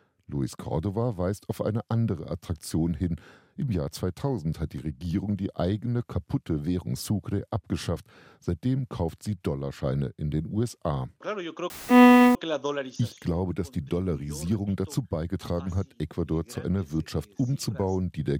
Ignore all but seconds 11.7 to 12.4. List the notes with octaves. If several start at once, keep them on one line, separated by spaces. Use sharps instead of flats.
B3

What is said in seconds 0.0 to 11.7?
Luis Cordova weist auf eine andere Attraktion hin, im Jahr 2000 hat die Regierung die eigene kaputte Währung Sucre abgeschafft. Seitdem kauft sie Dollarscheine in den USA.